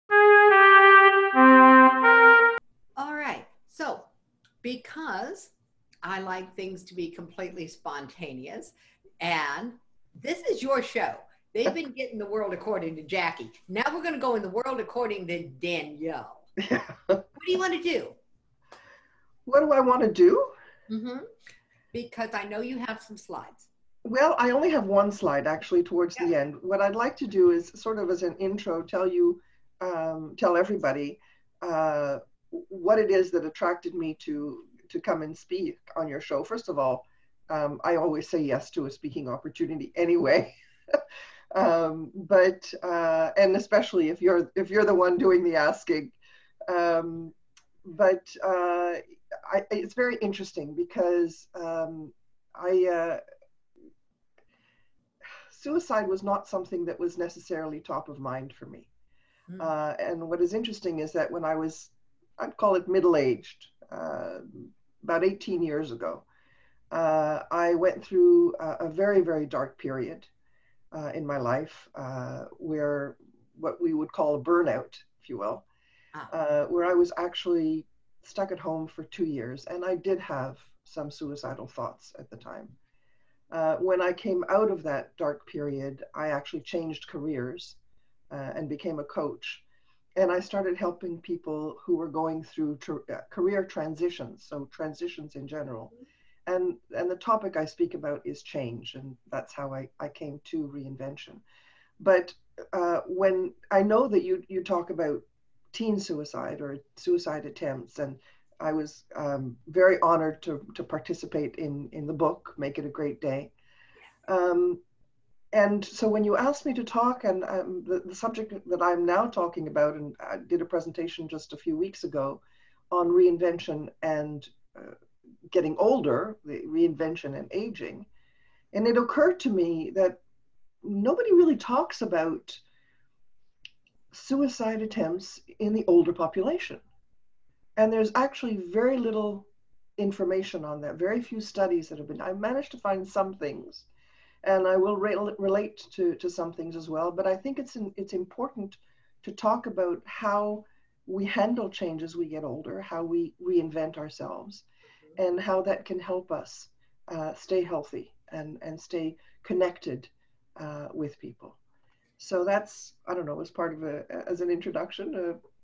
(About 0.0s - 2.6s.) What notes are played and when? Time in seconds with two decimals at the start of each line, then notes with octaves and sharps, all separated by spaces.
0.11 G#4
0.50 G4
1.35 C4
2.03 A#4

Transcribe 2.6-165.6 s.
All right. So, because I like things to be completely spontaneous, and this is your show. They've been getting the world according to Jackie. Now we're going to go in the world according to Danielle. What do you want to do? What do I want to do? Mm-hmm. Because I know you have some slides. Well, I only have one slide actually towards yeah. the end. What I'd like to do is sort of as an intro, tell you, um, tell everybody uh, what it is that attracted me to to come and speak on your show. First of all, um, I always say yes to a speaking opportunity anyway. um, but uh, and especially if you're if you're the one doing the asking. Um, but uh, I, it's very interesting because um, I uh, suicide was not something that was necessarily top of mind for me. Mm. and what is interesting is that when I was I'd call it middle aged uh, about 18 years ago uh, I went through a, a very very dark period uh, in my life uh, where what we would call a burnout, if you will, ah. uh, where I was actually stuck at home for two years. And I did have some suicidal thoughts at the time. Uh, when I came out of that dark period, I actually changed careers uh, and became a coach. And I started helping people who were going through uh, career transitions, so transitions in general. And and the topic I speak about is change, and that's how I, I came to reinvention. But uh, when I know that you you talk about teen suicide or suicide attempts, and I was um, very honored to to participate in in the book, Make It a Great Day. Um, and so when you asked me to talk, and um, the, the subject that I'm now talking about, and I did a presentation just a few weeks ago on reinvention and uh, getting older, the reinvention and aging. And it occurred to me that nobody really talks about suicide attempts in the older population. And there's actually very little information on that, very few studies that have been. I managed to find some things, and I will re- relate to, to some things as well. But I think it's, in, it's important to talk about how we handle change as we get older, how we reinvent ourselves, and how that can help us uh, stay healthy and, and stay connected uh, with people. So that's, I don't know, as part of a, as an introduction, uh,